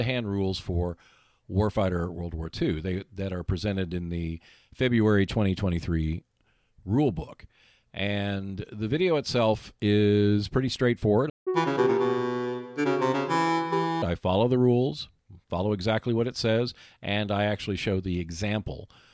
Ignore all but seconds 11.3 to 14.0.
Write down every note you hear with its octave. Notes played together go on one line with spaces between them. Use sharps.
F#4
E3 F4
C#3
B2 G4
A#2
B2
D3
C#3 F#4
C3
C#3
E3
E3 G4